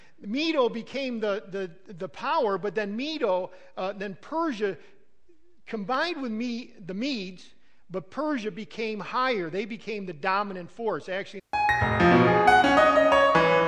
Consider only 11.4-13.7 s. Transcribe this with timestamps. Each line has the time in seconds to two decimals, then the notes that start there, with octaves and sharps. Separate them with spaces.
11.53 G#5
11.69 A#6
11.81 F1
12.00 F3
12.11 B2
12.27 G#4
12.47 F#5
12.64 C#4
12.77 D#5
12.96 D#5
13.12 C#5
13.35 E3